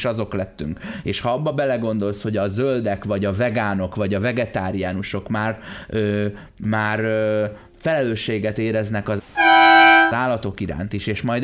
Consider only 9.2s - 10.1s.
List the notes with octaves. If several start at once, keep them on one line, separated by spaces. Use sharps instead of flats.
E4 F#5 G5